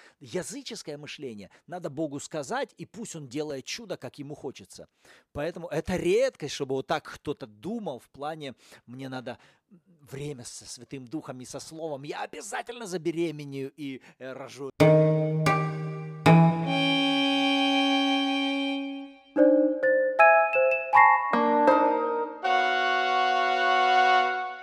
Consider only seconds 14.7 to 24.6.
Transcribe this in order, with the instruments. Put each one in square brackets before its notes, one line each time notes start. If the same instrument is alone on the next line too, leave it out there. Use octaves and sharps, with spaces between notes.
[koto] D#3
G4
E3
[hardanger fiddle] C#4 G5
[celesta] D4 D#4 C5 D5
C5 A6
E5 G#5 E6 G#6 D#7
C5 E7
E7
G#5 A5 B5 C#6 A#6 C7
[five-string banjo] A#3 [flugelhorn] D4
[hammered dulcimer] D#4 A#4 [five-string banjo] C5
[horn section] B3 F#4 C#5 F5 F#5